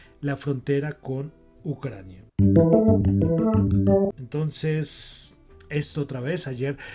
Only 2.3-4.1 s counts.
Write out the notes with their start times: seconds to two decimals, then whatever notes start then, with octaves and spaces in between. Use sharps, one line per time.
2.39 G2
2.56 E3
2.73 A3
2.88 G2
3.05 G2
3.22 E3
3.38 A3
3.54 G2
3.71 G2
3.87 G3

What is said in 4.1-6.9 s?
Entonces, esto otra vez, ayer